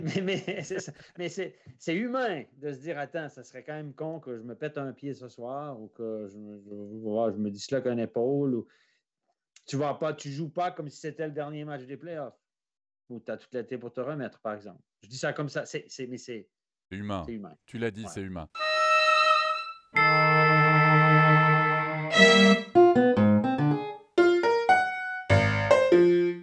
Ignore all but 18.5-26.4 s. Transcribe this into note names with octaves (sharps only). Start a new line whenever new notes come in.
D#5 E6
D#3 A4 C7
G3 A#3 E5
F4
B3
G#2
C4
D3
G#4
F4
A#4
F#5
G#1
C5
F3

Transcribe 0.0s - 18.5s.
mais, c'est ça. humain de se dire attends, ça serait quand même con que je me pète un pied ce soir ou que je, je, je me disloque une épaule. Ou... Tu vas pas, tu joues pas comme si c'était le dernier match des playoffs ou tu as toute l'été pour te remettre, par exemple. Je dis ça comme ça, c'est, mais c'est humain. humain. Tu l'as dit, c'est humain.